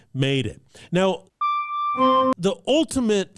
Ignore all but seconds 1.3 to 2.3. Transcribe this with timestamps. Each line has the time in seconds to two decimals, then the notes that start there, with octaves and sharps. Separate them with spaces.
1.41 D6
1.98 C4 C6